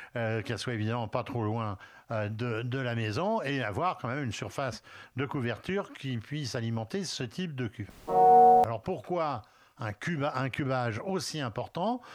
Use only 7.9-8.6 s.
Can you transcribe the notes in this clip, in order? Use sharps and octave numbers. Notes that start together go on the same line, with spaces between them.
D#3 F#3 A#3